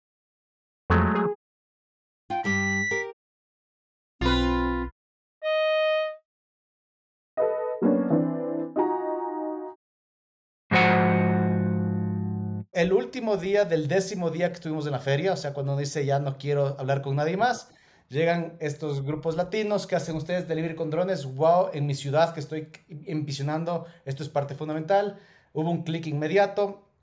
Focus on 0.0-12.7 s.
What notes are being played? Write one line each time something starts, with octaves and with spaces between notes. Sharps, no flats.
F2 F#3 G#3 A3
G#4
F4 G5
G2 G3 G4 B6
G4 A#4
B1 C4 F4 B4
D#5
A4 B4 D#5
F#3 A#3 B3 C#4 D4
E3 C4 D4
D#4 F4 F#4 G#5 A#5
G#2 F3 F#4 C5 F#5